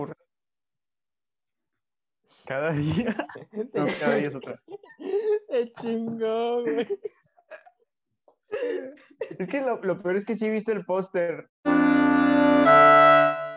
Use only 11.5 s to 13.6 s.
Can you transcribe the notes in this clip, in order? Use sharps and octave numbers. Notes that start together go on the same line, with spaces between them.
F2 D4
D3 E5